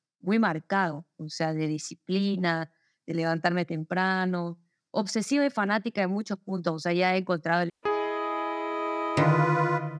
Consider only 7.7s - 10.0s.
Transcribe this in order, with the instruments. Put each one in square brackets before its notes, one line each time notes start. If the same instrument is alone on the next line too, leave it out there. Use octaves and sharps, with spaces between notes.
[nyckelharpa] E4 D#5 [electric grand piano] G#4
[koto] D3 D#3 [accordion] F4 B4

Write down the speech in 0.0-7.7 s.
muy marcado, o sea, de disciplina, de levantarme temprano, obsesiva y fanática en muchos puntos, o sea, ya he encontrado el